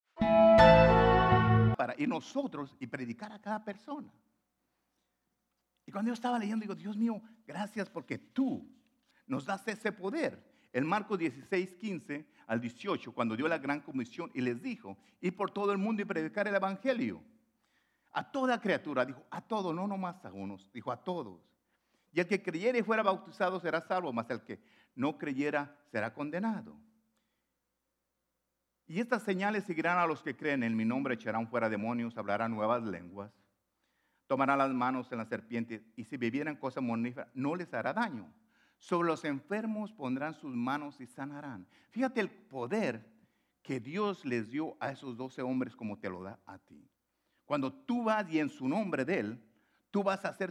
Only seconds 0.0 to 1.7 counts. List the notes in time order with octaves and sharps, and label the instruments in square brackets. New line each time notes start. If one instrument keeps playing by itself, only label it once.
[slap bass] A3 [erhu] E4 [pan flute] G#5
[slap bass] A1 [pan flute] C5 [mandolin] E5 A5 F#6
[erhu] F#4 [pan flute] A#4
[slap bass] A2